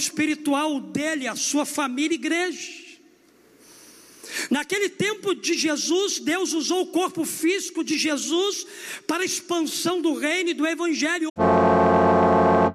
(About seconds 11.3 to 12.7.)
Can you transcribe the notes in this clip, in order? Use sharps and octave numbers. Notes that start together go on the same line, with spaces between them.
F#2 F3 A3